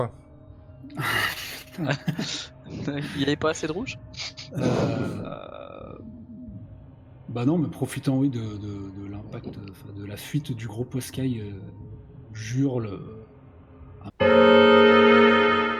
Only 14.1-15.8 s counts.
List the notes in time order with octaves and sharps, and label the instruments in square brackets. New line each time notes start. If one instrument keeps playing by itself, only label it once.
[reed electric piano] F#2 C5 C#5 [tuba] A#3 [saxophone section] D#4 F4 A4 [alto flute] G#4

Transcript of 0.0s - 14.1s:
quoi. Il y avait pas assez de rouge? Euh, Bah non, mais profitant oui de, de, l'impact, de la fuite du gros Poscaille, euh, jure à